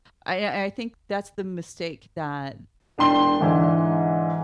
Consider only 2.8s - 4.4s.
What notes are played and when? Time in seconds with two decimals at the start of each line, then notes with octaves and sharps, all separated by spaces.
2.98 E1 D4 G5 C6 G7
3.40 G#2 D3 E3